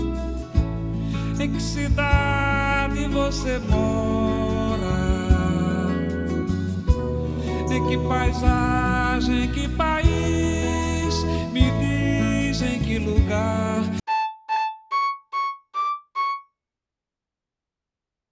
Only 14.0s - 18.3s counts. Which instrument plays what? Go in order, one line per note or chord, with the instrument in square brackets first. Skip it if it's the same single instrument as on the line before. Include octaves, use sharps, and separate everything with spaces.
[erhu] A5
A5
C#6
C#6
D6
C#6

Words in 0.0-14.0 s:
Em que cidade você mora? Em que paisagem, em que país? Me diz em que lugar,